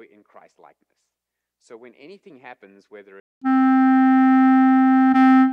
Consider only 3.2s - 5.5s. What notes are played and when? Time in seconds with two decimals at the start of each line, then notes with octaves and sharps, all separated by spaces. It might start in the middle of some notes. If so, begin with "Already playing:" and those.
3.44 C4
5.14 C4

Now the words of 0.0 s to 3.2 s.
in Christ likeness. So when anything happens, whether